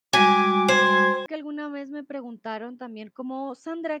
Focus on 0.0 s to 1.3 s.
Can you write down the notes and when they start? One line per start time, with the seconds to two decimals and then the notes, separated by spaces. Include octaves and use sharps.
0.13 G3 G#3 F#4 G#5 D6
0.68 C5 G#6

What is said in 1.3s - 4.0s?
que alguna vez me preguntaron también como, Sandra,